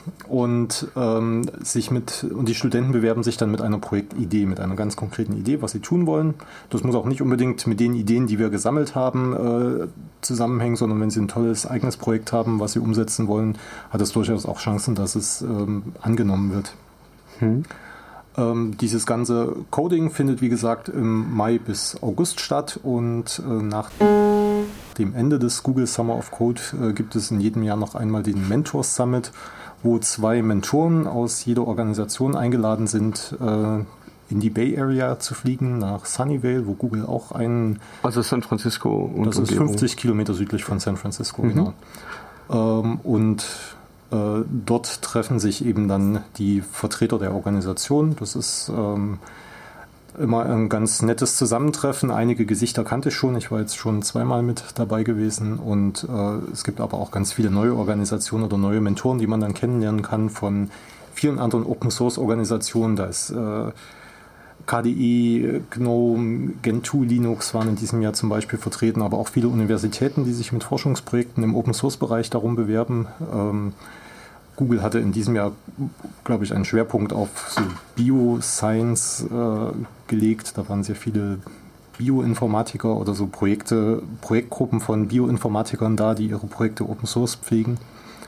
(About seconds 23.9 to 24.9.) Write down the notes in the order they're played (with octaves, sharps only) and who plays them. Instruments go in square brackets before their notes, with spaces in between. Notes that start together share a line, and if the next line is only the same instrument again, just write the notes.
[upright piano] G#3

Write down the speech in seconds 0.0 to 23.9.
und ähm, sich mit und die Studenten bewerben sich dann mit einer Projektidee, mit einer ganz konkreten Idee, was sie tun wollen. Das muss auch nicht unbedingt mit den Ideen, die wir gesammelt haben, äh, zusammenhängen, sondern wenn sie ein tolles eigenes Projekt haben, was sie umsetzen wollen, hat es durchaus auch Chancen, dass es ähm, angenommen wird. Hm. Ähm, dieses ganze Coding findet, wie gesagt, im Mai bis August statt und äh, nach